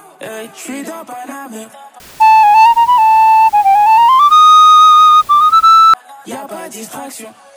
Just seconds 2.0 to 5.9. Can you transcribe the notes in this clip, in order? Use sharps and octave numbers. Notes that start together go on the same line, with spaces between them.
A5
G#5
A5
A#5
A#5
B5
A5
G#5
G5
G#5
A5
A#5
C6
D6
D#6
D6
D#6
E6
E6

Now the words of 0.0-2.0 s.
Hey, je suis dans Paname,